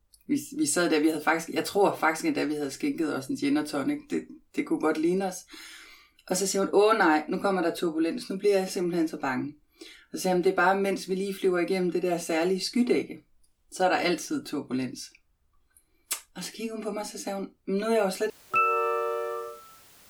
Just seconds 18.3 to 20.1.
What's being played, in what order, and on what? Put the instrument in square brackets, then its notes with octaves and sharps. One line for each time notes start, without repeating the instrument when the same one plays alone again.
[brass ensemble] F#4 A#4 D5 [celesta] E6 E7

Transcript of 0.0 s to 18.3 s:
Vi, vi sad der, vi havde faktisk, jeg tror faktisk at vi havde skænket os en gin og tonic. Det, det kunne godt ligne os. Og så siger hun, åh nej, nu kommer der turbulens, nu bliver jeg simpelthen så bange. Og så siger hun, det er bare, mens vi lige flyver igennem det der særlige skydække, så er der altid turbulens. Og så kigger hun på mig, og så sagde hun, nu er jeg jo slet